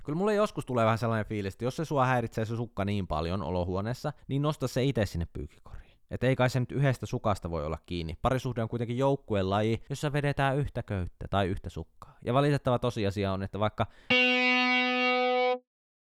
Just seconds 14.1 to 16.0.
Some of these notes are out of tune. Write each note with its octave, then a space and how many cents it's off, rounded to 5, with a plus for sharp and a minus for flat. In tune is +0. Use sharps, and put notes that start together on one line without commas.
B3 +25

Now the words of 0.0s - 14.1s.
Kyllä mulle joskus tulee vähän sellainen fiilis, että jos se sua häiritsee se sukka niin paljon olohuoneessa, niin nosta se itse sinne pyykkikoriin. Että ei kai se nyt yhdestä sukasta voi olla kiinni. Parisuhde on kuitenkin joukkueen laji, jossa vedetään yhtä köyttä tai yhtä sukkaa. Ja valitettava tosiasia on, että vaikka